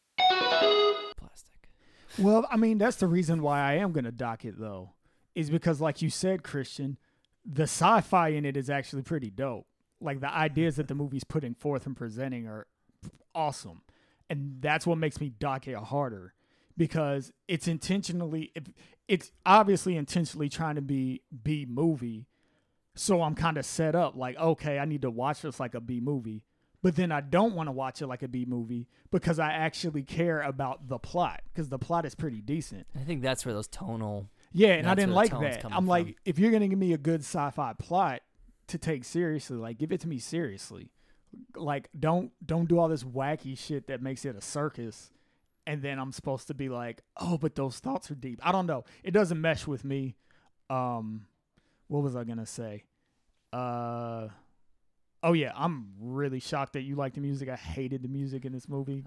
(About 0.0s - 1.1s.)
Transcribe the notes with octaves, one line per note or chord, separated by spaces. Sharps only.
F#5
F#4
B4
E5
G#4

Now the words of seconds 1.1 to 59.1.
plastic. Well, I mean, that's the reason why I am going to dock it, though, is because, like you said, Christian, the sci fi in it is actually pretty dope. Like the ideas that the movie's putting forth and presenting are awesome. And that's what makes me dock it harder because it's intentionally, it's obviously intentionally trying to be B movie. So I'm kind of set up like, okay, I need to watch this like a B movie. But then I don't want to watch it like a B movie because I actually care about the plot because the plot is pretty decent. I think that's where those tonal Yeah, and I didn't like that. I'm like, if you're gonna give me a good sci-fi plot to take seriously, like give it to me seriously. Like don't don't do all this wacky shit that makes it a circus. And then I'm supposed to be like, oh, but those thoughts are deep. I don't know. It doesn't mesh with me. Um, what was I gonna say? Uh, oh yeah, I'm really shocked that you like the music. I hated the music in this movie.